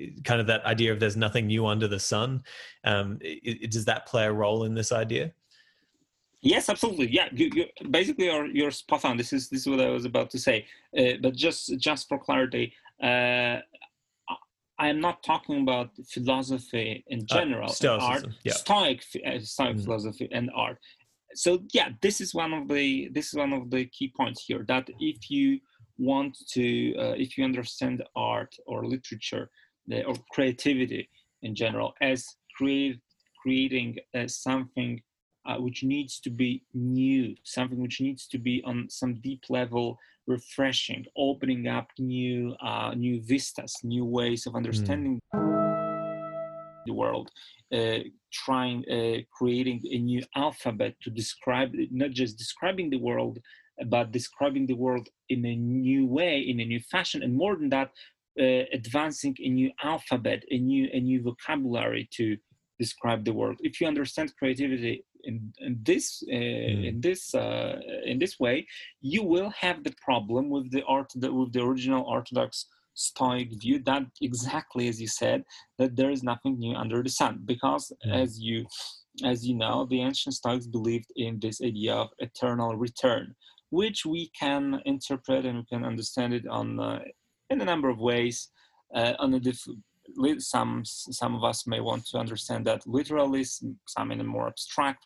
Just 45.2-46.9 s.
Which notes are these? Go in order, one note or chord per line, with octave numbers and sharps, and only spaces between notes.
D#3 G#3 E5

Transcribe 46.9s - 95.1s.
the world, uh, trying uh, creating a new alphabet to describe not just describing the world, but describing the world in a new way, in a new fashion, and more than that, uh, advancing a new alphabet, a new a new vocabulary to describe the world. If you understand creativity in, in this uh, mm. in this uh, in this way, you will have the problem with the art with the original Orthodox Stoic view that exactly as you said that there is nothing new under the sun because mm. as you as you know the ancient Stoics believed in this idea of eternal return, which we can interpret and we can understand it on uh, in a number of ways. Uh, on a diff- some some of us may want to understand that literally, some in a more abstract